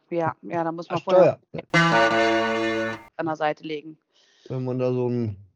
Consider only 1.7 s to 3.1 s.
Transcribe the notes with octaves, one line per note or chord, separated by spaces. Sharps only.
E3
A2
A2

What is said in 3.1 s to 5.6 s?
An der Seite legen. Wenn man da so einen